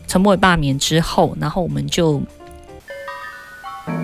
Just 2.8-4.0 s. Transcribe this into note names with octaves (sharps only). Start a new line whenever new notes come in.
C#5 A6
B5 D6 D#6 G6 A#6
D#6 A6
F#6
G5 C#6 E6
E3 G3 G#3 B3 G#6 D7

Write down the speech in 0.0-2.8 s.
陈柏伟罢免之后，然后我们就